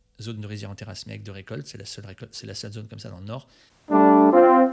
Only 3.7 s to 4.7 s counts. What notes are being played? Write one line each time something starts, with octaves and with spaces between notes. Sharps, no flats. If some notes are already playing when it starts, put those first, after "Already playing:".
G3 A3 D4
C4 F4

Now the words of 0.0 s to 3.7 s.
zone de rizière en terrasse, mais avec deux récoltes, c'est la, seule zone comme ça dans le nord,